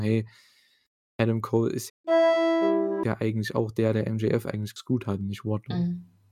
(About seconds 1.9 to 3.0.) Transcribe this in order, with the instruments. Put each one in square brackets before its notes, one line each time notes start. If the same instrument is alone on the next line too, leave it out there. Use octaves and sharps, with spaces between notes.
[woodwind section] E4 [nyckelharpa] E5
[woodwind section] E4
G3
E4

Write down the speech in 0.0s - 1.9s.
„Hey, Adam Cole ist